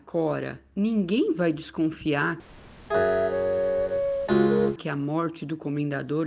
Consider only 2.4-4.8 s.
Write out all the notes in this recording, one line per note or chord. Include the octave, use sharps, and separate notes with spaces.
F#2 G#4 E5
C#5
C#5
C#2 G#3 F4 F#4
A#4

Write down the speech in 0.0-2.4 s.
Cora, ninguém vai desconfiar